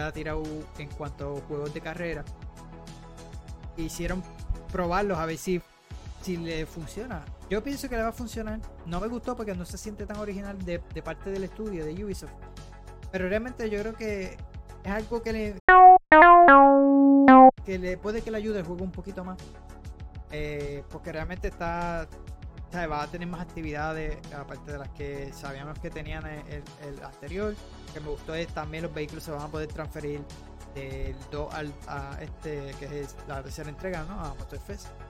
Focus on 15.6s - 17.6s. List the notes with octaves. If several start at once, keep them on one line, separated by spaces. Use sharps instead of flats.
F#4
D#4
F4
C#4
C4